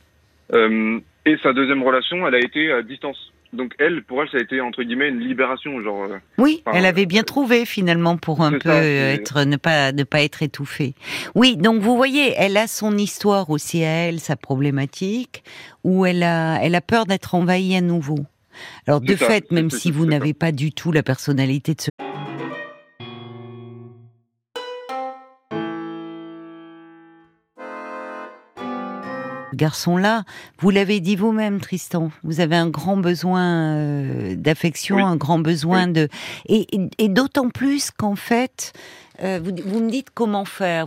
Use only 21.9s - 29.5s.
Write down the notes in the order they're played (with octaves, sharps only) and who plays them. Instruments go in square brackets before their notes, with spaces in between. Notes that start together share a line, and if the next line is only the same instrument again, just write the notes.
[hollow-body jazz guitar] C#4 D4 F4 G4 G#4
G2 D3 G#4
C#3 G#3 E4 F4
E3 C4 E4 A#4 B4
D5 D#5
[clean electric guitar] A#2 F4 F#4
[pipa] B4
C4
[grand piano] E3 A3
[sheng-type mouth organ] A3 C4 D#4 F4 B4 C5
[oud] F3 G3 F4 [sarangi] B3 [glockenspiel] G#5 D6
[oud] A#2 C#3 B3 [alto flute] C4 [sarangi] F4 [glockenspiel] A6 A#6